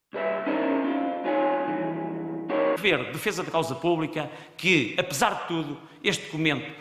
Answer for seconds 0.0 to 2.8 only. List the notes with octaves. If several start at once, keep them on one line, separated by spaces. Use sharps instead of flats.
C2 G3 B4 E5
C#4 D#4 E4 A#4 C5 D5
C4 F4
F#2 D#4 F4 C#5 G#5
C2 F2 C3 E3
C4 D#4 F#4 G4 A#4 C#5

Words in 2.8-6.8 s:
ver de defesa da causa pública que, apesar de tudo, este documento,